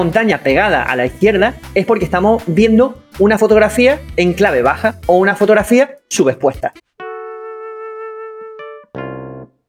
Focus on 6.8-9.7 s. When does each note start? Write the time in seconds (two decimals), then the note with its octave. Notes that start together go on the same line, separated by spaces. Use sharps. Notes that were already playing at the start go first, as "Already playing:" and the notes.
7.00 F#4 A4
8.59 D5
8.95 C2 C#4 F4